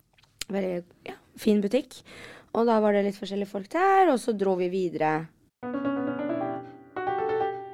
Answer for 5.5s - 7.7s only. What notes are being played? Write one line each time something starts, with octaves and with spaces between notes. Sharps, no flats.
B3
C#4
C#4
B3
C#4
D4
E4
G4
F#4
G4
A4
A4
G4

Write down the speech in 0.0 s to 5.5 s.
veldig ja, fin butikk. Og da var det litt forskjellige folk der, og så dro vi videre